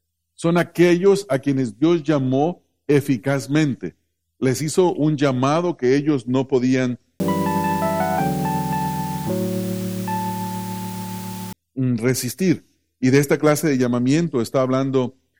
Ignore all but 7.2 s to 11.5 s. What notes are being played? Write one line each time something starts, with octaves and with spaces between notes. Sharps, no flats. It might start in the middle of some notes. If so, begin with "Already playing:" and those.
Already playing: F#2 E3 G3
B5
A5
A5
E5
F#5
E2 D3 F#3 G5
A5
A5
A2 F#3
A5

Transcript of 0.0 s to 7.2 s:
son aquellos a quienes Dios llamó eficazmente. Les hizo un llamado que ellos no podían